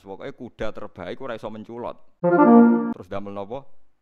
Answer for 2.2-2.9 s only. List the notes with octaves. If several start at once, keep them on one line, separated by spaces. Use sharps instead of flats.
F3
F4
D4
A#3